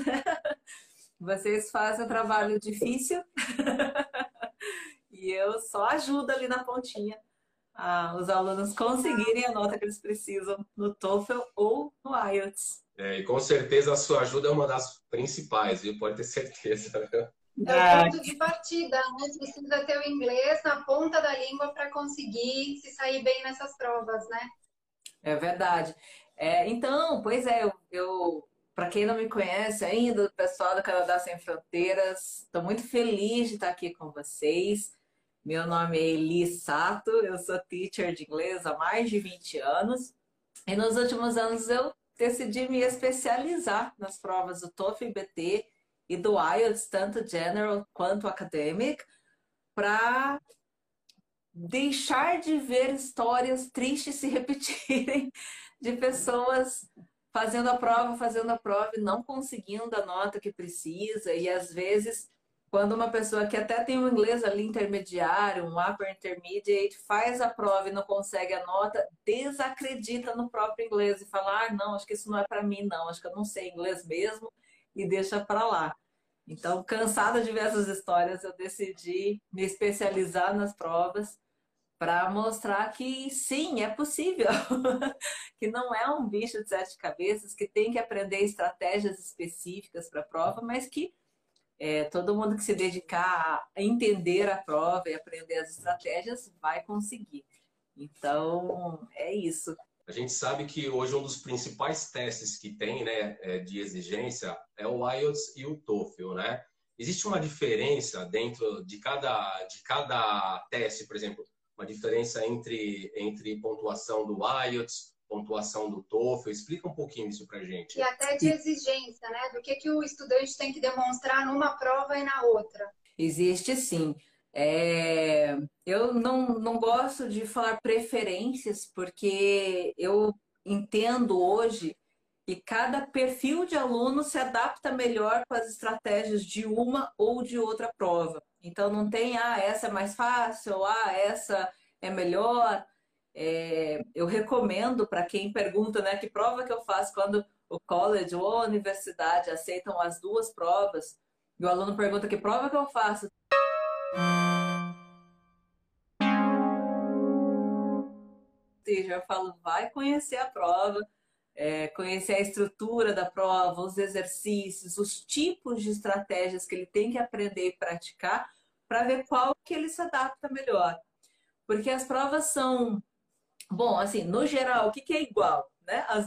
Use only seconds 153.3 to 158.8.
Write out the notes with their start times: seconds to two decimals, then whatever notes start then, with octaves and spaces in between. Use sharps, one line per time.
153.51 C#5 D#5 E6
154.14 F3 D6 G6
156.20 G#3 C4 C#4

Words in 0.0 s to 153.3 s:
né? Vocês fazem um trabalho difícil e eu só ajudo ali na pontinha a, os alunos conseguirem a nota que eles precisam no TOEFL ou no IELTS. É, e com certeza a sua ajuda é uma das principais, viu? Pode ter certeza. É o ponto de partida, né? Precisa ter o inglês na ponta da língua para conseguir se sair bem nessas provas, né? É verdade. É, então, pois é, eu, eu para quem não me conhece ainda, o pessoal do Canadá Sem Fronteiras, estou muito feliz de estar aqui com vocês. Meu nome é Eli Sato, eu sou teacher de inglês há mais de 20 anos. E nos últimos anos eu decidi me especializar nas provas do TOEFL BT e do IELTS, tanto general quanto academic, para deixar de ver histórias tristes se repetirem de pessoas fazendo a prova, fazendo a prova e não conseguindo a nota que precisa. E às vezes, quando uma pessoa que até tem um inglês ali intermediário, um upper intermediate, faz a prova e não consegue a nota, desacredita no próprio inglês e fala: ah, não, acho que isso não é para mim, não, acho que eu não sei inglês mesmo, e deixa para lá. Então, cansada de ver essas histórias, eu decidi me especializar nas provas para mostrar que sim, é possível, que não é um bicho de sete cabeças, que tem que aprender estratégias específicas para a prova, mas que é, todo mundo que se dedicar a entender a prova e aprender as estratégias vai conseguir. Então, é isso. A gente sabe que hoje um dos principais testes que tem, né, é, de exigência é o IELTS e o TOEFL, né? Existe uma diferença dentro de cada, de cada teste, por exemplo, uma diferença entre, entre pontuação do IELTS, pontuação do TOEFL. Explica um pouquinho isso para gente. E até de exigência, né? Do que, que o estudante tem que demonstrar numa prova e na outra. Existe sim. É... Eu não, não gosto de falar preferências, porque eu entendo hoje que cada perfil de aluno se adapta melhor com as estratégias de uma ou de outra prova. Então não tem, ah, essa é mais fácil, ah, essa é melhor. É, eu recomendo para quem pergunta, né, que prova que eu faço quando o college ou a universidade aceitam as duas provas. E o aluno pergunta que prova que eu faço,